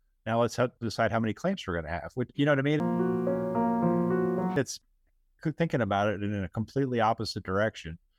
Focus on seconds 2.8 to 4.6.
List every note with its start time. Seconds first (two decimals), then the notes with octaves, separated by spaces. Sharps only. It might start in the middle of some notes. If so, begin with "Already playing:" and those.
Already playing: F3 A#3
2.99 F#4
3.27 C#4
3.55 A#3
3.82 F3
4.10 F#4
4.38 F#3